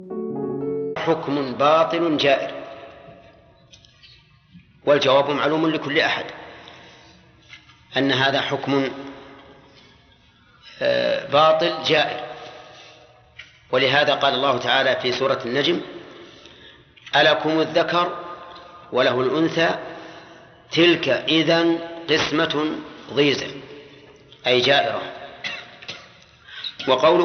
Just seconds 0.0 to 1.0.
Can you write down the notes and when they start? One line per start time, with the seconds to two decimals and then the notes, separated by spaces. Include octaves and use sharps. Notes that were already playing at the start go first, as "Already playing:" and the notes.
Already playing: F#3
0.10 A3 F#4
0.30 C#3
0.36 G#4
0.43 F#4
0.48 C#3 G#4
0.61 A4
0.66 F#3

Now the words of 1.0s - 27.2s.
حكم باطل جائر؟ والجواب معلوم لكل أحد أن هذا حكم آه، باطل جائر. ولهذا قال الله تعالى في سورة النجم ألكم الذكر وله الأنثى تلك إذا قسمة ضيزى أي جائرة. وقوله